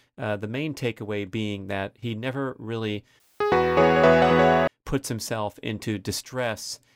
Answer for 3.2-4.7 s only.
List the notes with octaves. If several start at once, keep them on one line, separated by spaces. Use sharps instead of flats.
G#4
E2 F#4 B4
E3 B3 G#4 C#5
C#5
E2 B4 E5
C#5 F#5
E3 B3
G#4 C#5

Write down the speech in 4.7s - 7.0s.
puts himself into distress